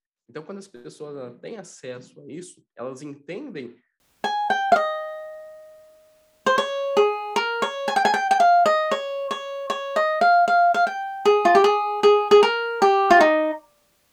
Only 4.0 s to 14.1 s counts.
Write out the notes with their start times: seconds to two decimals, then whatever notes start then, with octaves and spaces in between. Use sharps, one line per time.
4.24 G#5
4.50 G5
4.72 F5
4.76 D#5
6.46 C5
6.58 C#5
6.97 G#4
7.36 A#4
7.62 C#5
7.88 G#5
7.96 G5
8.05 G#5
8.14 G5
8.31 G5
8.40 F5
8.66 D#5
8.91 C#5
9.31 C#5
9.70 C#5
9.96 D#5
10.21 F5
10.48 F5
10.74 F5
10.87 G5
11.25 G#4
11.45 F4
11.55 G4
11.64 G#4
12.03 G#4
12.31 G#4
12.43 A#4
12.82 G4
13.11 F4
13.21 D#4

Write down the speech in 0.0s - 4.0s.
Então, quando as pessoas têm acesso a isso, elas entendem